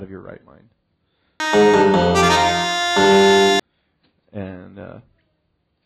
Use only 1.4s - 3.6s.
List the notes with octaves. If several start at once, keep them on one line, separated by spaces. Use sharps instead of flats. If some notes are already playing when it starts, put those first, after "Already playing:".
Already playing: D#4
G#2
G2
F2
G4
F4
D#4
F4
G2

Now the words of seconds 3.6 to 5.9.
And uh,